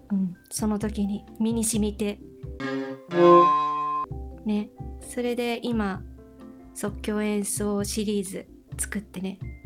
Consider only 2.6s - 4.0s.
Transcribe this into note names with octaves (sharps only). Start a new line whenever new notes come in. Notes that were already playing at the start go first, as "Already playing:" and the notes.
Already playing: C3
D3 F3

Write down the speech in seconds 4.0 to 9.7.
ね。それで今即興演奏シリーズ作ってね